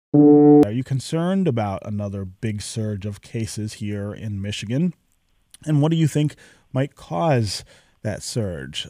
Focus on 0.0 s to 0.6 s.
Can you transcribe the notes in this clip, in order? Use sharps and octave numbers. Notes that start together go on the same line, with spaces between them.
D3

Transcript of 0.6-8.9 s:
Are you concerned about another big surge of cases here in Michigan? And what do you think might cause that surge?